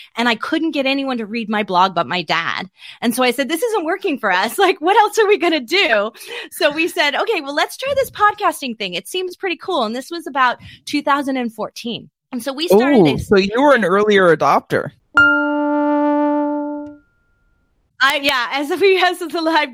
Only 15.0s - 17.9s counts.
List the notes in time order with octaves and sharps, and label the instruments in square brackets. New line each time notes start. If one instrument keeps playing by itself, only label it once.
[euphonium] D4 [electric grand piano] F6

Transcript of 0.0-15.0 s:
and I couldn't get anyone to read my blog but my dad. And so I said, this isn't working for us. Like, what else are we going to do? So we said, okay, well, let's try this podcasting thing. It seems pretty cool. And this was about 2000 2014. And so we started. Ooh, so you were an earlier adopter.